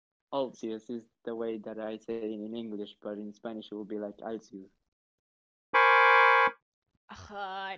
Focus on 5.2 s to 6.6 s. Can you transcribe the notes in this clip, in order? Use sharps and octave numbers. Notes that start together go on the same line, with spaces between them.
A#4 C5 G#5 B5 C#6 D6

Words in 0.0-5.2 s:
Alcius is the way that I say it in English, but in Spanish it will be like Alcius.